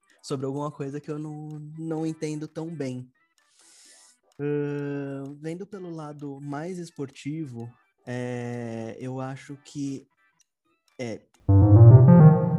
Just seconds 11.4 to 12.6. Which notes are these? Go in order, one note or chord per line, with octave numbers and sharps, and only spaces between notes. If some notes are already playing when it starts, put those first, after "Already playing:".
G2
G#2
A#2
C3
F3
D#3